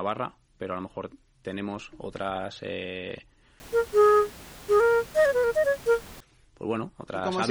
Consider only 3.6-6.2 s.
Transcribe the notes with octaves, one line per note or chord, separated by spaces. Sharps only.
A#4
G#4
G#4
A#4
D#5
C#5
B4
A#4
D#5
C#5
A#4